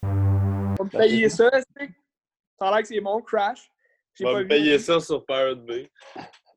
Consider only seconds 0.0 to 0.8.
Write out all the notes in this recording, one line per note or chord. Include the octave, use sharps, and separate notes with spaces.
G2